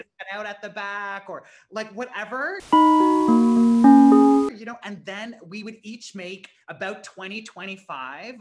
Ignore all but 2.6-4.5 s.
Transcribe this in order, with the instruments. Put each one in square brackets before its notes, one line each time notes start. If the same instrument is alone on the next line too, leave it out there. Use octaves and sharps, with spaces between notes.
[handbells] D#4 B5
F#4
A#3
A#3
C#4
G#4